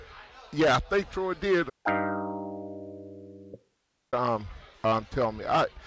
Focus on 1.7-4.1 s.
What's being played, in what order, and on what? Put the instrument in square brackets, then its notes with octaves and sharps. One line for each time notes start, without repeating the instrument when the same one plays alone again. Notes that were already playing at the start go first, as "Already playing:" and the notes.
[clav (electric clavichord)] G2 D#4 F5 G5